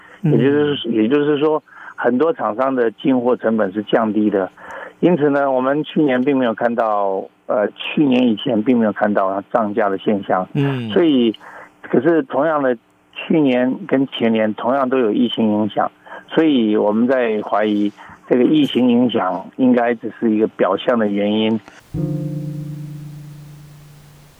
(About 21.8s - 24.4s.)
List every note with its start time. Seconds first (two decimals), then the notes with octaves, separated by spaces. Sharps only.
21.94 D3 D#3 F3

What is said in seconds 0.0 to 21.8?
也就是，也就是说，很多厂商的进货成本是降低的，因此呢，我们去年并没有看到，呃，去年以前并没有看到它涨价的现象。嗯，所以，可是同样的，去年跟前年同样都有疫情影响，所以我们在怀疑这个疫情影响应该只是一个表象的原因，